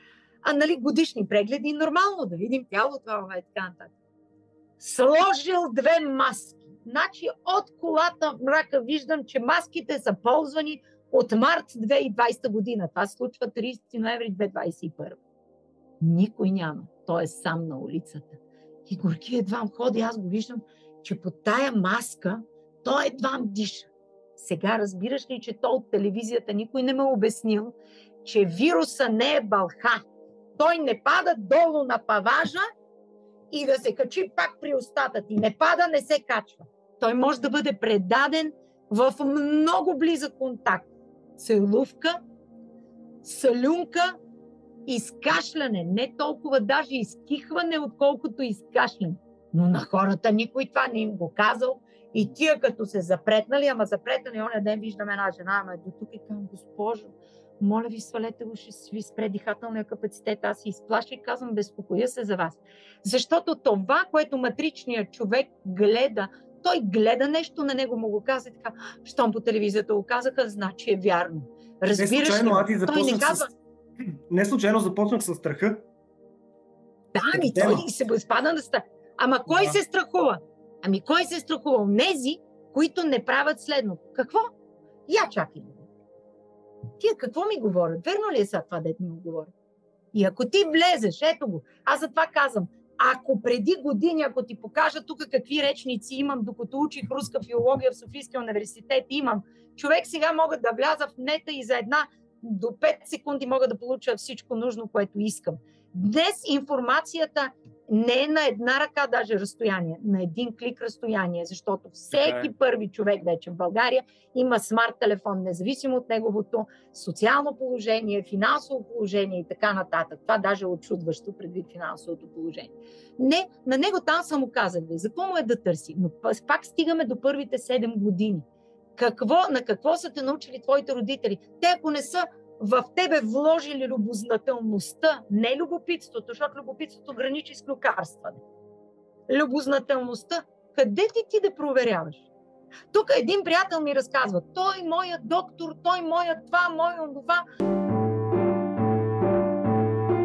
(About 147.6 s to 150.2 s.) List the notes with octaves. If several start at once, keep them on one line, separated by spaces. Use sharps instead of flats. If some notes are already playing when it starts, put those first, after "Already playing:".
Already playing: G3 D4 F4
A2
G3 D4 F4
A2
G3 D4 F4
A2
F4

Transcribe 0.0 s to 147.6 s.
А нали годишни прегледи, нормално да видим тялото, това и така нататък. Сложил две маски Значи от колата в мрака виждам, че маските са ползвани от март 2020 година. Това се случва 30 ноември 2021. Никой няма. Той е сам на улицата. И горки едвам ходи, аз го виждам, че под тая маска той едвам диша. Сега разбираш ли, че то от телевизията никой не ме е обяснил, че вируса не е бълха. Той не пада долу на паважа и да се качи пак при устата ти. Не пада, не се качва. Той може да бъде предаден в много близък контакт. Целувка, салюнка, изкашляне. Не толкова даже изкихване, отколкото изкашляне. Но на хората никой това не им го казал. И тия като се запретнали, ама запретнали, оня ден виждаме една жена, ама до тук и към госпожо, моля ви, свалете го, ще ви спре дихателния капацитет. Аз се изплаша и казвам, безпокоя се за вас. Защото това, което матричният човек гледа той гледа нещо, на него му го каза така, щом по телевизията го казаха, значи е вярно. Разбираш не случайно, ли? Той не казва... С... Не случайно започнах с страха. Да, ами той се го изпада на страх. Ама кой да. се страхува? Ами кой се страхува? Нези, които не правят следното. Какво? Я чакай. Тия какво ми говорят? Верно ли е сега това, дете ми го говорят? И ако ти влезеш, ето го, аз за това казвам, ако преди години, ако ти покажа тук какви речници имам, докато учих руска филология в Софийския университет, имам, човек сега мога да вляза в нета и за една до 5 секунди мога да получа всичко нужно, което искам. Днес информацията не е на една ръка даже разстояние, на един клик разстояние, защото всеки първи човек вече в България има смарт телефон, независимо от неговото социално положение, финансово положение и така нататък. Това даже е очудващо предвид финансовото положение. Не, на него там са му казали, за какво му е да търси, но пак стигаме до първите 7 години. Какво, на какво са те научили твоите родители? Те ако не са в тебе вложили любознателността, не любопитството, защото любопитството граничи с клюкарстване. любознателността. Къде ти ти да проверяваш? Тук един приятел ми разказва, той моят доктор, той моят това, моят това.